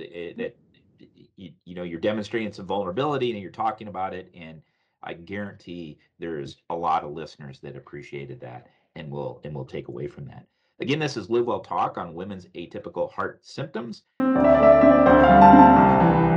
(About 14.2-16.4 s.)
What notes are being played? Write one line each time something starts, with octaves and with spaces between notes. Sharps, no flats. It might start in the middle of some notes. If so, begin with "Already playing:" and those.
Already playing: C4
D2 D5
E5
D5
A3 E5
D5
C4 E5
D5
D2 C5
F5
G3
A5
C4
A5
C2
E3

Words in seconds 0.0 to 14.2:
It, it, you, you know, you're demonstrating some vulnerability, and you're talking about it, and I guarantee there's a lot of listeners that appreciated that, and will and will take away from that. Again, this is Live Well Talk on women's atypical heart symptoms,